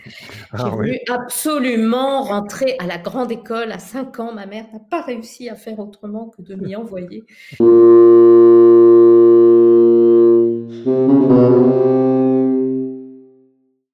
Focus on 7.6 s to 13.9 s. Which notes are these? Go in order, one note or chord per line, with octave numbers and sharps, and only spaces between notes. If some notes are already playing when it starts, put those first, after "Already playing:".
Already playing: A#2
C3
C#3
C3
B2
C3